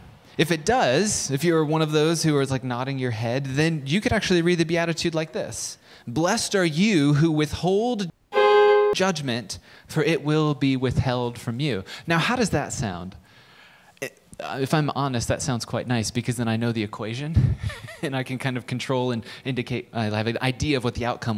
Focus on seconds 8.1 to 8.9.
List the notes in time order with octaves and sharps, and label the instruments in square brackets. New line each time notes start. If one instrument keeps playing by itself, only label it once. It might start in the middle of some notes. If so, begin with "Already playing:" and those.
[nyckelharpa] G#4 C5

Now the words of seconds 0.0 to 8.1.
if it does, if you're one of those who is like nodding your head, then you could actually read the Beatitude like this Blessed are you who withhold